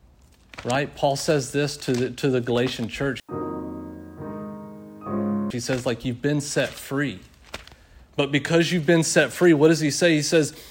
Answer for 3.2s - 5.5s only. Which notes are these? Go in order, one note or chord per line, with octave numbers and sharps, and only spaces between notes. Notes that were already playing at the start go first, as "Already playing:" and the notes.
F2 D#3 F#3 A#3 D#4 D#6
D#3 G#3 D#4
D#6
G#2 F3 G#3 C#4 F4 C#6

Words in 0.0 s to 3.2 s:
right? Paul says this to the, to the Galatian church.